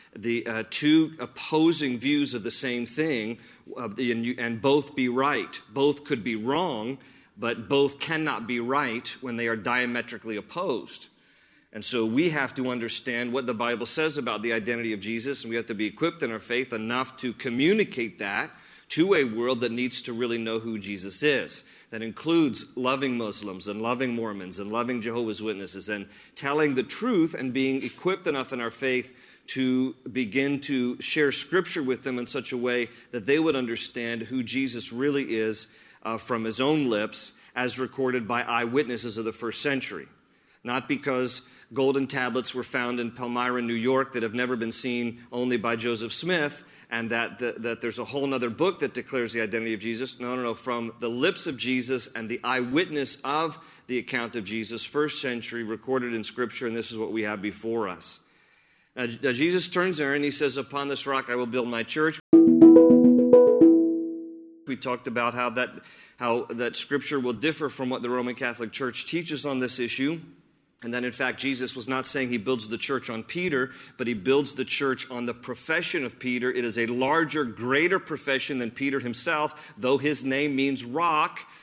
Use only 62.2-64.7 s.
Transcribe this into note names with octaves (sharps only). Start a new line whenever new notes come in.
E4
B3
E4
B4
B3
B3
B4
B4
A4
E4